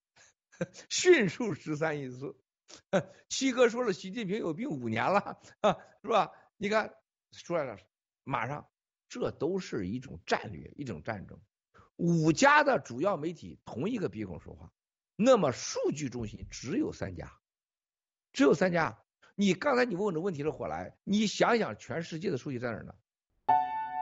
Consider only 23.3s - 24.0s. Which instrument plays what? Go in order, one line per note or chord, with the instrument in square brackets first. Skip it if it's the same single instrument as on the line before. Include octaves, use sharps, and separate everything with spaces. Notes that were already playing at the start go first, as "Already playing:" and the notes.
[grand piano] F#5 A5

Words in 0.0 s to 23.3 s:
迅速十三亿次，七哥说了，习近平有病五年了，是吧？你看出来了，马上，这都是一种战略，一种战争。五家的主要媒体同一个鼻孔说话，那么数据中心只有三家，只有三家。你刚才你问的问题是火来，你想想，全世界的数据在哪儿呢？